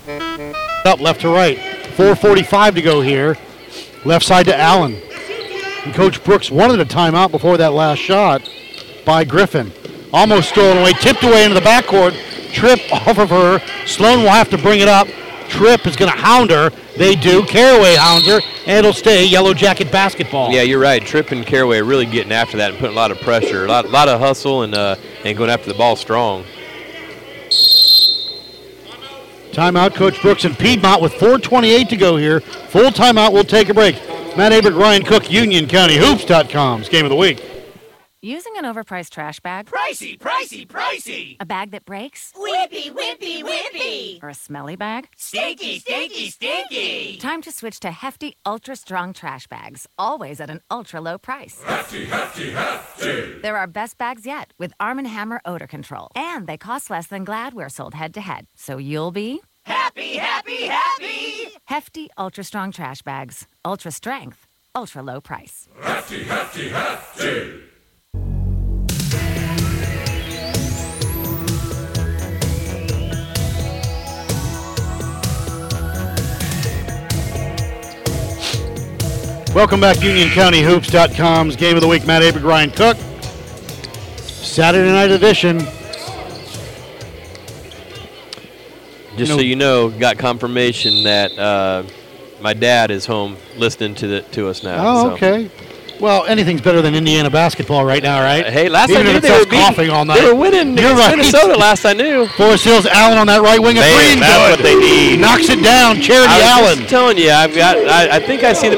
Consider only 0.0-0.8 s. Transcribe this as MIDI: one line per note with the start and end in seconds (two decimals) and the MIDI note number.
0.07 0.18 50
0.19 0.34 64
0.37 0.51 50
0.53 0.65 75
0.68 0.81 76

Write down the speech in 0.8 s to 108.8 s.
up left to right. 4.45 to go here. Left side to Allen. And Coach Brooks wanted a timeout before that last shot by Griffin. Almost stolen away, tipped away into the backcourt. Tripp off of her. Sloan will have to bring it up. Tripp is going to hound her. They do. Caraway hounds her, and it'll stay Yellow Jacket basketball. Yeah, you're right. Tripp and Caraway are really getting after that and putting a lot of pressure, a lot, lot of hustle, and uh, and going after the ball strong. Timeout, Coach Brooks and Piedmont with 4.28 to go here. Full timeout, we'll take a break. Matt Abert, Ryan Cook, Union County Hoops.com's game of the week. Using an overpriced trash bag? Pricey, pricey, pricey. A bag that breaks? Whippy, whippy, whippy. Or a smelly bag? Stinky, stinky, stinky. Time to switch to hefty, ultra strong trash bags, always at an ultra low price. Hefty, hefty, hefty. They're our best bags yet with Arm & Hammer odor control. And they cost less than Glad we're sold head to head. So you'll be Happy, happy, happy. hefty, ultra strong trash bags. Ultra strength, ultra low price. Hefty, hefty, hefty. Welcome back, Union County game of the week. Matt Abert, Ryan Cook. Saturday night edition. Just so you know, got confirmation that uh, my dad is home listening to the to us now. Oh, so. okay. Well, anything's better than Indiana basketball right now, right? Uh, hey, last Even I knew they were beating- coughing all night. They were winning You're right. Minnesota last I knew. Forest Hills Allen on that right wing of green. that's good. what they need. Knocks it down. Charity Allen. I was Allen. just telling you, I've got. I, I think I see the